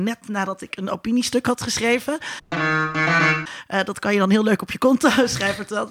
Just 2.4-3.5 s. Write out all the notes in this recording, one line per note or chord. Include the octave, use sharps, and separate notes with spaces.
E3
D#3
D#3
E3
D#3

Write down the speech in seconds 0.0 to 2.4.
Net nadat ik een opiniestuk had geschreven.